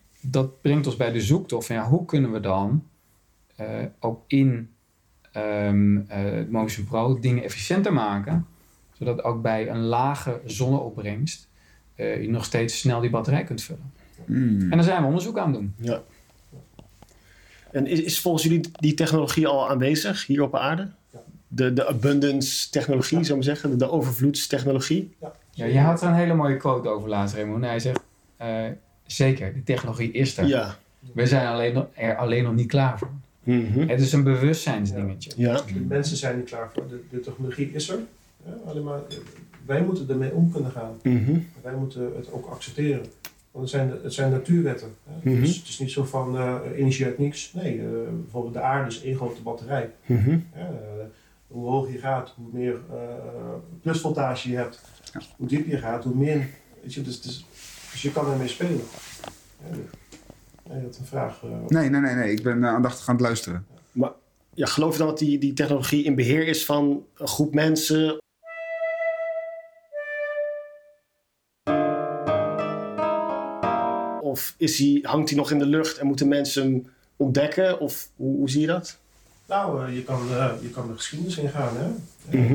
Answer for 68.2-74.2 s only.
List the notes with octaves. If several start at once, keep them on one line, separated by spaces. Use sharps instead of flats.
E5
D5
D3 D#3 F4
G#2 D#3
D5 E5
D#4 E4
C#4
G3 A#3 E4 D#5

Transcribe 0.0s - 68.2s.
dat brengt ons bij de zoektocht van ja, hoe kunnen we dan eh, ook in ehm eh, Motion Pro dingen efficiënter maken, zodat ook bij een lage zonneopbrengst eh, je nog steeds snel die batterij kunt vullen. Hmm. En daar zijn we onderzoek aan doen. Ja. En is, is volgens jullie die technologie al aanwezig hier op aarde? De, de abundance technologie, zou ik zeggen, de, de overvloedstechnologie. Ja, je had er een hele mooie quote over laatst, Raymond. Hij zegt, eh, zeker, die technologie is er. Ja. We zijn alleen nog, er alleen nog niet klaar voor. Mhm. Het is een bewustzijnsdingetje. Ja. De mensen zijn niet klaar voor. De, de technologie is er. Ja, alleen maar, eh, wij moeten ermee om kunnen gaan. Mhm. Wij moeten het ook accepteren. Want het zijn, het zijn natuurwetten. Hè. Mhm. dus het is niet zo van eh, energie uit niks. Nee, eh, bijvoorbeeld de aarde is één grote batterij. Mhm. Ja, hoe hoger je gaat, hoe meer eh, plusvoltage je hebt. Ja. Hoe dieper je gaat, hoe meer. Weet je, dus, dus, dus je kan ermee spelen. Ja, nee, dat is een vraag. eh, Nee, nee, nee, nee. Ik ben eh, aandachtig aan het luisteren. Ja, geloof je dan dat die, die technologie in beheer is van een groep mensen?